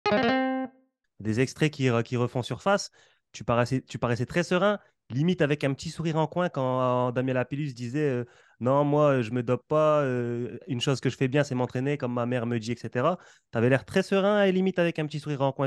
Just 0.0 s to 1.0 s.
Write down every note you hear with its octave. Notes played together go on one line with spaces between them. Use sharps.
G#4
G#3
C4
A#3
C4